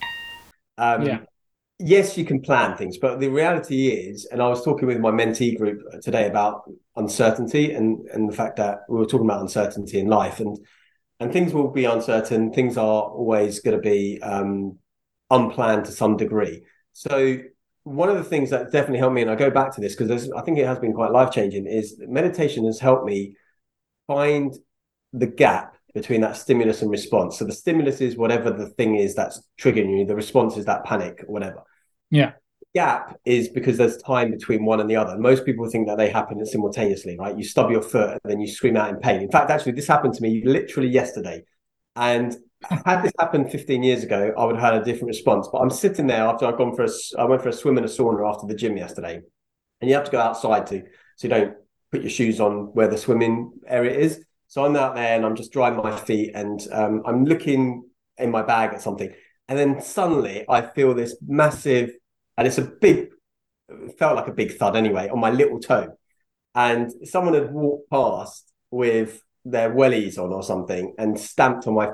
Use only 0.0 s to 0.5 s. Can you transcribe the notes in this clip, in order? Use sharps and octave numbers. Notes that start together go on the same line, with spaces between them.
A#5